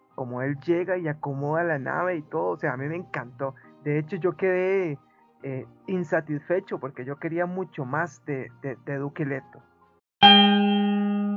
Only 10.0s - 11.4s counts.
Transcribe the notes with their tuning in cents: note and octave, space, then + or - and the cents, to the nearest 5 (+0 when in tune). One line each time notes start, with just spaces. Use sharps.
G#3 -25 G5 +25